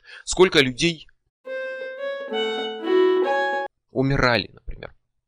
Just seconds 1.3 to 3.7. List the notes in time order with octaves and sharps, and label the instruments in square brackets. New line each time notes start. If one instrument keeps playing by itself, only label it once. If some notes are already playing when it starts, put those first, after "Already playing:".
[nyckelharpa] C5
C#5
A3 F#5
E4 F#4
C#5 G#5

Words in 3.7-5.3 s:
умирали, например,